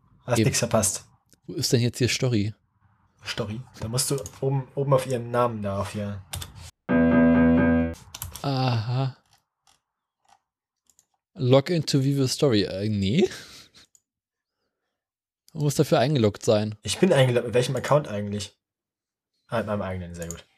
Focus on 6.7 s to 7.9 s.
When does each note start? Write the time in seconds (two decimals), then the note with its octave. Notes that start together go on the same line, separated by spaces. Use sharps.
6.89 E2
7.11 E2
7.34 E2
7.57 E2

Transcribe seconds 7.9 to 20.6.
Aha. Log into Vivo Story. Äh, nee. Man muss dafür eingeloggt sein. Ich bin eingeloggt. Mit welchem Account eigentlich? Ah, mit meinem eigenen, sehr gut.